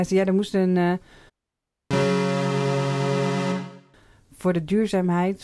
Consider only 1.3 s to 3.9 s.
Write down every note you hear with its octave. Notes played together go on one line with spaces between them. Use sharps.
C#3 F#3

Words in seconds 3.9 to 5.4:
voor de duurzaamheid